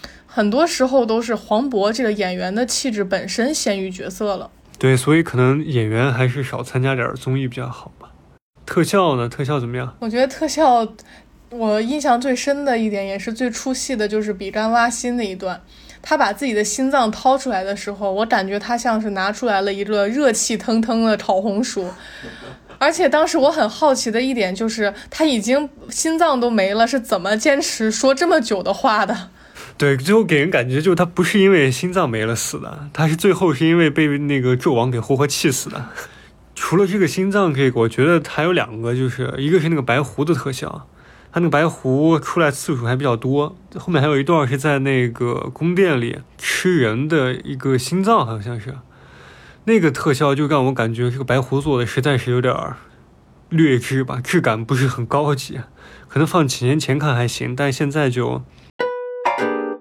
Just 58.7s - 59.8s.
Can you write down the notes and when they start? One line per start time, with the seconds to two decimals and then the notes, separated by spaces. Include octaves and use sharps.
58.80 B4
59.25 C#5 D5 F5 G#5 A#5 B5
59.38 A#3 D4 F4 G4 G#4 B4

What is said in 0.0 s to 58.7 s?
很多时候都是黄渤这个演员的气质本身先于角色了。对，所以可能演员还是少参加点综艺比较好吧。特效呢？特效怎么样？我觉得特效，我印象最深的一点，也是最出戏的，就是比干挖心那一段。他把自己的心脏掏出来的时候，我感觉他像是拿出来了一个热气腾腾的烤红薯。而且当时我很好奇的一点就是，他已经心脏都没了，是怎么坚持说这么久的话的？对，最后给人感觉就是他不是因为心脏没了死的，他是最后是因为被那个纣王给活活气死的。除了这个心脏这个，我觉得还有两个，就是一个是那个白狐的特效，他那个白狐出来次数还比较多。后面还有一段是在那个宫殿里吃人的一个心脏，好像是那个特效，就让我感觉这个白狐做的实在是有点劣质吧，质感不是很高级。可能放几年前看还行，但现在就。